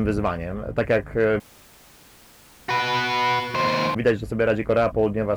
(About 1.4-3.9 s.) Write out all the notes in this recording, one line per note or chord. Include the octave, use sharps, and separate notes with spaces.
F#4 B4
D#2 C5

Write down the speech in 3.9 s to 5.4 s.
widać, że sobie radzi Korea Południowa,